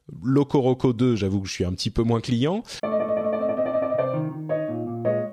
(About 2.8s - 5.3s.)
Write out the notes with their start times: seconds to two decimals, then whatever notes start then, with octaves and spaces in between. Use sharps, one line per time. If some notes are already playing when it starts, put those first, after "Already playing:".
2.83 A3 D5
2.92 D#5
3.00 A3 D5
3.09 D#5
3.16 D5
3.21 A3 D#5
3.32 D5
3.39 C4 D#5
3.49 D5
3.57 C4 D#5
3.66 D5
3.73 C4 D#5
3.82 D5
3.90 D#5
3.94 C3 C5 D5
4.13 D#3
4.32 D#3
4.49 D#4 C#5 D#5
4.68 A#2
4.87 A#2
5.05 G#3 C#5 D#5